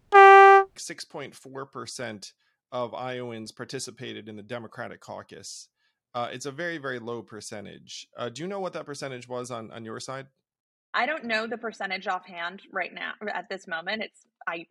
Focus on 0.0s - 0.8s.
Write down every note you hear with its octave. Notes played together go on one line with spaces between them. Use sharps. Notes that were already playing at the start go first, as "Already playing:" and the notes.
G4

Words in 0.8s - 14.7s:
6.4% of Iowans participated in the Democratic caucus. Uh, it's a very, very low percentage. Uh, do you know what that percentage was on, on your side? I don't know the percentage offhand right now at this moment. It's I,